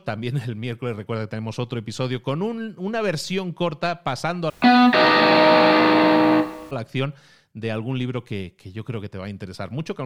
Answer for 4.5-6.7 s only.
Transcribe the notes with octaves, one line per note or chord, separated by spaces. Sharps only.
B3
D#4 G4 B4 D#5